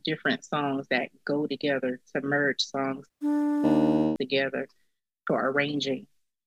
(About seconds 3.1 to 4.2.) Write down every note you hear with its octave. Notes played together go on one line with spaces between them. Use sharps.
D4
D#2